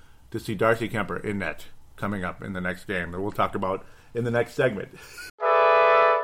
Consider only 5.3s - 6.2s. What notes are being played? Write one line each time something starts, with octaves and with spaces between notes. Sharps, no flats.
G#4 A4 B4 D5 E5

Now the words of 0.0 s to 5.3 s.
to see Darcy Kuemper in net coming up in the next game that we'll talk about in the next segment.